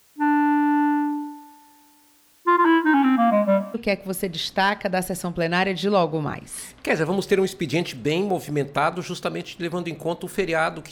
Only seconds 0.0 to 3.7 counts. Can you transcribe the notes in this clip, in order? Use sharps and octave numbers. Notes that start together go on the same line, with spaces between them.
D4
F4
F4
E4
D#4
C#4
C4
A#3
G#3
G3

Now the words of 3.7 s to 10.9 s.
O que é que você destaca da sessão plenária de logo mais? Quer dizer, vamos ter um expediente bem movimentado, justamente levando em conta o feriado que